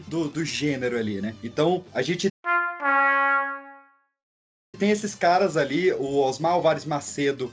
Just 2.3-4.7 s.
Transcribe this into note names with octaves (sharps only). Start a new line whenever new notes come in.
F4
C#4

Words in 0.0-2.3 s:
do, do gênero ali, né? Então, a gente